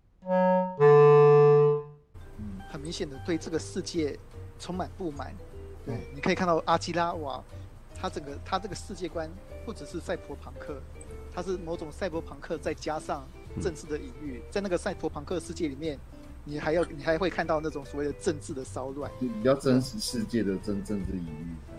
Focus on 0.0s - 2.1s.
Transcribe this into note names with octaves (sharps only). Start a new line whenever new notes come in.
F#3
D3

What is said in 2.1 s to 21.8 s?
嗯，很明显的对这个世界充满不满。对，嗯、你可以看到阿基拉哇，他整个他这个世界观不只是赛博朋克，他是某种赛博朋克再加上政治的隐喻，在那个赛博朋克世界里面，你还要你还会看到那种所谓的政治的骚乱，就比较真实世界的真政治隐喻。